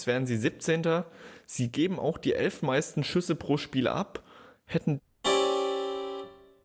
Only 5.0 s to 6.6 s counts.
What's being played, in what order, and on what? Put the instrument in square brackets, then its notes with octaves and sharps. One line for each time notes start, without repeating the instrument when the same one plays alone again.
[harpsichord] C4 C#4 E4 G4 D5